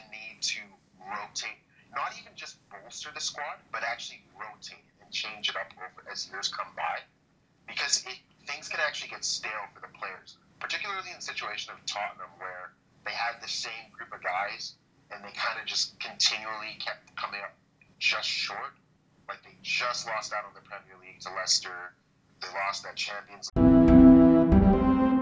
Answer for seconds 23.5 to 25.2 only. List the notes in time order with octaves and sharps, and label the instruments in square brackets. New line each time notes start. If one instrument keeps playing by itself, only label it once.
[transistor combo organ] E3 [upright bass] C4
[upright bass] C4
[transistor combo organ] G3 [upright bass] A3
[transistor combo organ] G3
C4